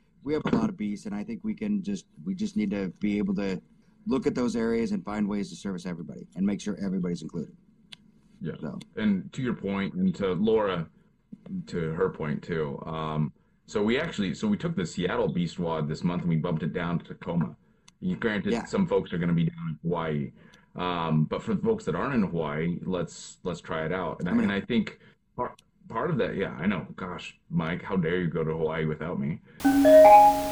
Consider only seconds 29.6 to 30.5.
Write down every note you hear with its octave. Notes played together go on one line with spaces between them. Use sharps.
C#4
D#5
G#5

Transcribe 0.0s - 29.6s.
we have a lot of beasts, and I think we can just we just need to be able to look at those areas and find ways to service everybody and make sure everybody's included. Yeah. So. And to your point, and to Laura, to her point too. Um, so we actually, so we took the Seattle Beast Wad this month and we bumped it down to Tacoma. You, granted, Yeah. some folks are going to be down in Hawaii, um, but for the folks that aren't in Hawaii, let's let's try it out. And I, mean- I think part part of that, yeah, I know. Gosh, Mike, how dare you go to Hawaii without me?